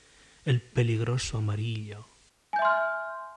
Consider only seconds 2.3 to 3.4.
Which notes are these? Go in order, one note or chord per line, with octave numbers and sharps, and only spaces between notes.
E5 G#5 C6 F6 G6